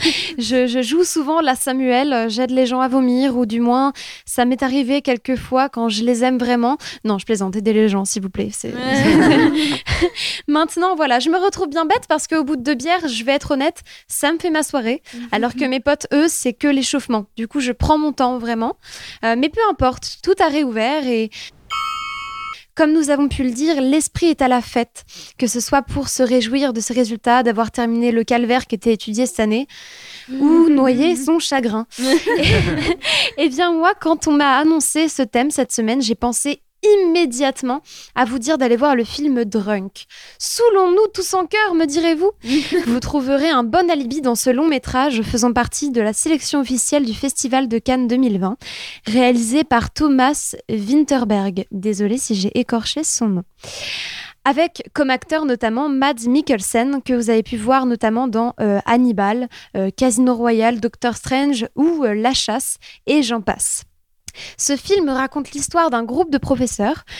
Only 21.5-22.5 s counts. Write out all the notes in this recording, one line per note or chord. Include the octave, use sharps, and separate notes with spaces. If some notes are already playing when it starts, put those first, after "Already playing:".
C#6 D#6 E6 C#7 G7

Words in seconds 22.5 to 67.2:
comme nous avons pu le dire, l'esprit est à la fête. Que ce soit pour se réjouir de ses résultats, d'avoir terminé le calvaire qui était étudié cette année, ou noyer son chagrin. et, et bien moi, quand on m'a annoncé ce thème cette semaine, j'ai pensé immédiatement à vous dire d'aller voir le film Drunk. Saoulons-nous tous en cœur, me direz-vous Vous trouverez un bon alibi dans ce long métrage faisant partie de la sélection officielle du Festival de Cannes 2020, réalisé par Thomas Winterberg. Désolé si j'ai écorché son nom avec comme acteur notamment Mads Mikkelsen, que vous avez pu voir notamment dans euh, Hannibal, euh, Casino Royale, Doctor Strange ou euh, La Chasse, et j'en passe. Ce film raconte l'histoire d'un groupe de professeurs